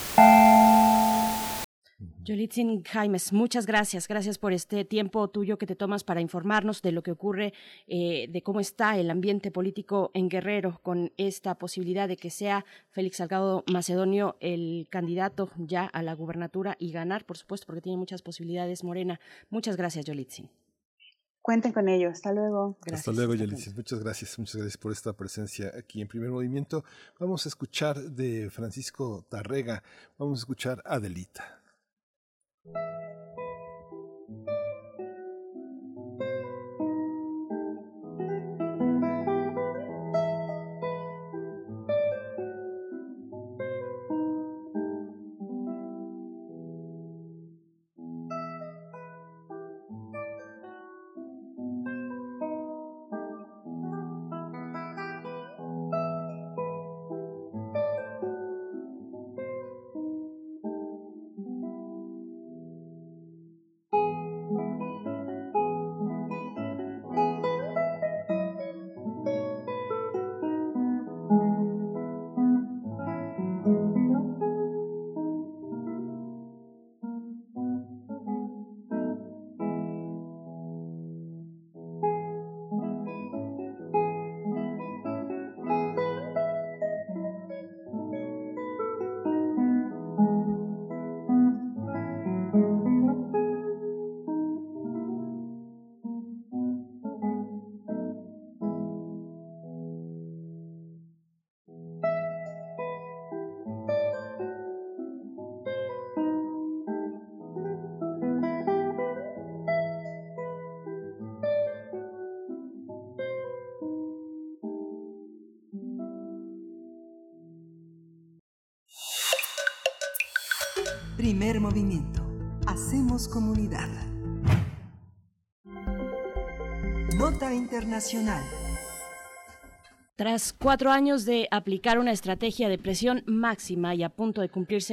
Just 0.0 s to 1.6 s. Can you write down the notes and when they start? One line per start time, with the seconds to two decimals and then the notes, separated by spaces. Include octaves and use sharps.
0.18 A3 F5 G5 A5